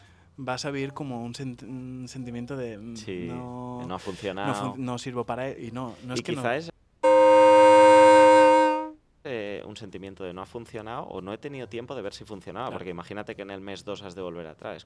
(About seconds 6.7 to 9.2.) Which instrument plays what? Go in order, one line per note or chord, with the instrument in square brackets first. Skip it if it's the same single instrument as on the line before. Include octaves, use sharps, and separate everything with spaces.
[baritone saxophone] D#4 [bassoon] C5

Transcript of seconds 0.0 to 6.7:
vas a vivir como un, sent- un sentimiento de mm, Sí, no, no ha funcionado. no, fun- no sirvo para él y no, no es y que no- quizá es